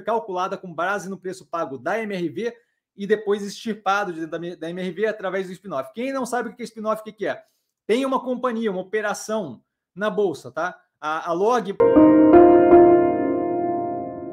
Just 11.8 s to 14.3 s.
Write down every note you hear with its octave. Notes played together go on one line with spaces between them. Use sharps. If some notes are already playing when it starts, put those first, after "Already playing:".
Already playing: A#4 C5
D#4
F4
F4